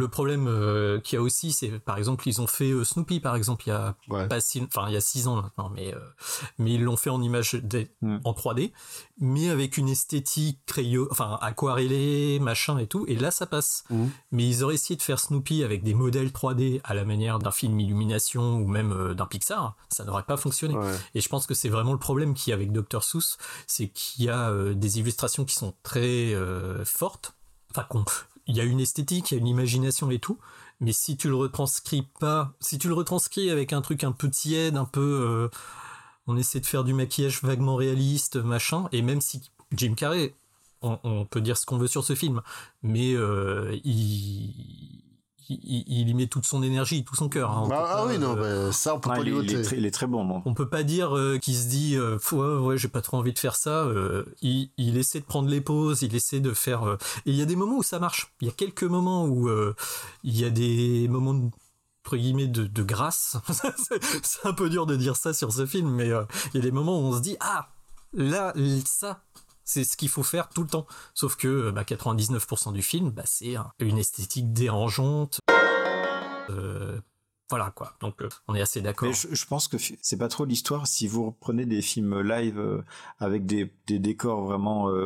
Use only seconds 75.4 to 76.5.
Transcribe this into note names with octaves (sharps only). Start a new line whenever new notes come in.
F#3 A#4 C5
C#4
F#3
C#4
C#4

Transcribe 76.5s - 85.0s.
euh, voilà quoi. Donc euh, on est assez d'accord. Je, je pense que c'est pas trop l'histoire si vous reprenez des films live euh, avec des, décors vraiment